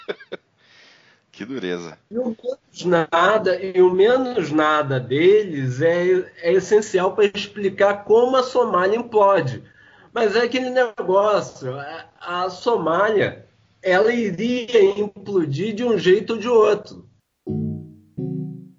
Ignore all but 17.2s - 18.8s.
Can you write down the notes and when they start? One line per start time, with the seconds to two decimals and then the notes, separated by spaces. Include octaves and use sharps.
17.47 G2 D#3 A3 D#4 F#4
18.17 C3 D#3 F#3 C4 F#4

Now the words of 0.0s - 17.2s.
que dureza. E o menos nada e o menos nada deles é, é essencial para explicar como a Somália implode. Mas é aquele negócio, a, a Somália ela iria implodir de um jeito ou de outro.